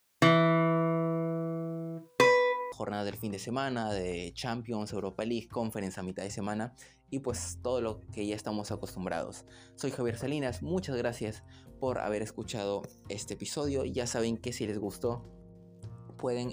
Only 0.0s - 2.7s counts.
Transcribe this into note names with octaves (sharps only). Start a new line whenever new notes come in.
E3
B4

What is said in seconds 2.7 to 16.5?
jornadas del fin de semana, de Champions, Europa League, Conference a mitad de semana y pues todo lo que ya estamos acostumbrados. Soy Javier Salinas, muchas gracias por haber escuchado este episodio. Ya saben que si les gustó pueden